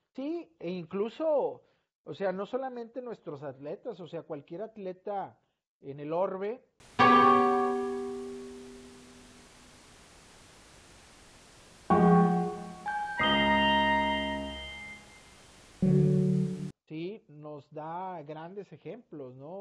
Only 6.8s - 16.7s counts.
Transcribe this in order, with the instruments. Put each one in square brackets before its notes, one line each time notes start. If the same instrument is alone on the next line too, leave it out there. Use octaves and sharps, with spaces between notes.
[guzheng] B3 G4 C#5
[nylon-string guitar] F3 G#3 F4 [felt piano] F#5 G5 C#6
[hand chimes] G#5 G6
[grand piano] C#2 D#6 [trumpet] A#5 [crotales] C7 G7
[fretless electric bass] D3 F#3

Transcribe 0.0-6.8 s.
sí, e incluso o sea, no solamente nuestros atletas, o sea, cualquier atleta en el orbe,